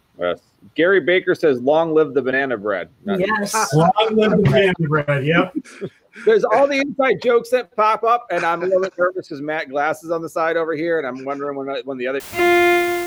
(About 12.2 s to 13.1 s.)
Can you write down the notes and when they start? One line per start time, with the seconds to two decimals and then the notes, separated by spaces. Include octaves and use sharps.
12.35 F4